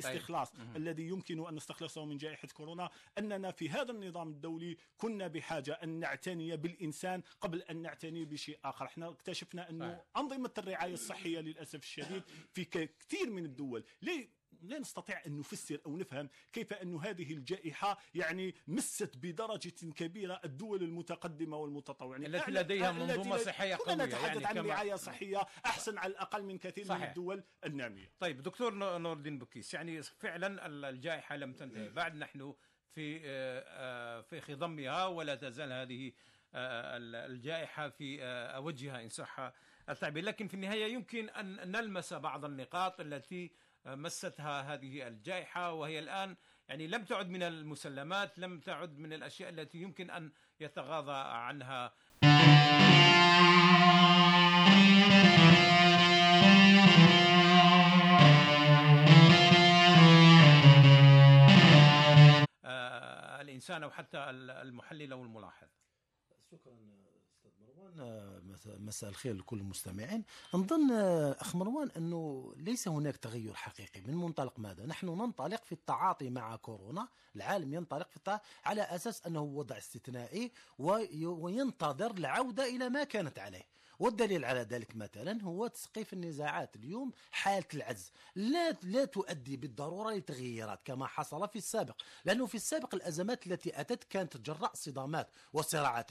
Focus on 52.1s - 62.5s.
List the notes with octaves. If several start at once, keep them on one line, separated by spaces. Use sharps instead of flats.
D3
E3
D3
G3
F3
G3
G3
F3
E3
F3
F3
G3
F3
E3
F3
D3
E3
F3
F3
E3
D3
C#3
C#3
G3
F3
E3
D3
D3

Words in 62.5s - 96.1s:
آه، الإنسان أو حتى المحلل أو الملاحظ. شكرا مروان آه، مساء الخير لكل المستمعين. نظن آه، أخ مروان أنه ليس هناك تغير حقيقي. من منطلق ماذا؟ نحن ننطلق في التعاطي مع كورونا. العالم ينطلق في التعاطي على أساس أنه وضع استثنائي وينتظر العودة إلى ما كانت عليه. والدليل على ذلك مثلا هو تسقيف النزاعات. اليوم حالة العجز لا لا تؤدي بالضرورة لتغييرات كما حصل في السابق. لأنه في السابق الأزمات التي أتت كانت جراء صدامات وصراعات.